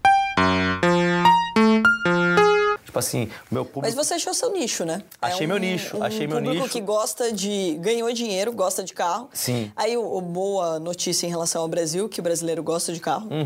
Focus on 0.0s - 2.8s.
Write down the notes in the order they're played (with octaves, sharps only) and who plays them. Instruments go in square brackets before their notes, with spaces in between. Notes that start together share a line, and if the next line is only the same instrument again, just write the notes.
[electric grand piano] G5
F#2
F3
A#5
A3
F6
F3
G#4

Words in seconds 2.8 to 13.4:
Tipo assim, meu público. Mas você achou seu nicho, né? Achei é meu nicho, um achei meu público nicho. que gosta de. ganhou dinheiro, gosta de carro. Sim. Aí, o, boa notícia em relação ao Brasil, que o brasileiro gosta de carro,